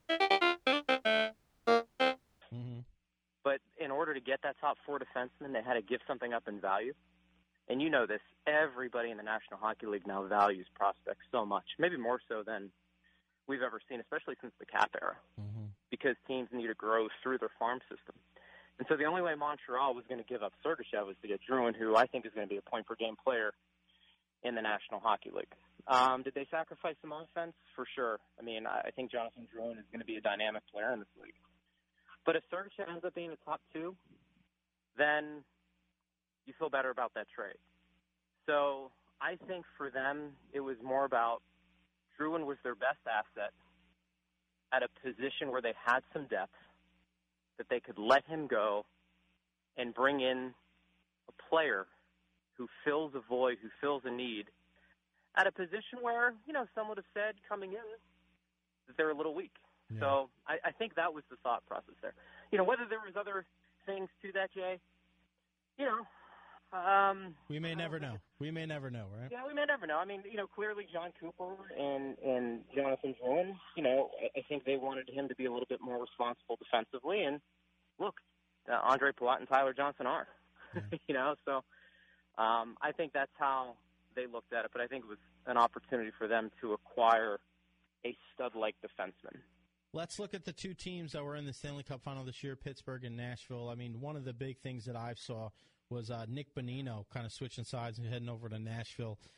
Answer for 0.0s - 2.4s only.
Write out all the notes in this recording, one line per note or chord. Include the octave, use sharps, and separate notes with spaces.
E4
G4
G4
F4
C4
D4
C4
A3
A#3
C4